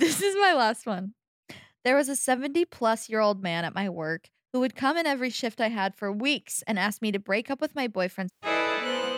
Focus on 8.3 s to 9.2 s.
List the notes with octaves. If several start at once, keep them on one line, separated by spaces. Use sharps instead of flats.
E4 G#4 A4 B4 D5 D#5
B3 C5 F#6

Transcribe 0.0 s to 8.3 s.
this is my last one. There was a 70 plus year old man at my work who would come in every shift I had for weeks and ask me to break up with my boyfriend